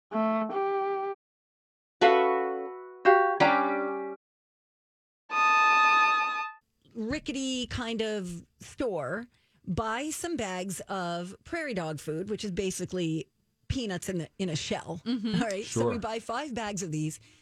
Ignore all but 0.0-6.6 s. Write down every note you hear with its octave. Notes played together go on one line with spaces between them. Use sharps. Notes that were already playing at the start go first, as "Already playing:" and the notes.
A3
G4
C#4 F#4 A4 B4 E5 F5
F#4 G4 F5
G3 C#4 D4 G4 G#5 A#5
A5 D#6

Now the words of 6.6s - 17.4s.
rickety kind of store, buy some bags of prairie dog food, which is basically peanuts in, the, in a shell. Mm-hmm. All right. So we buy five bags of these.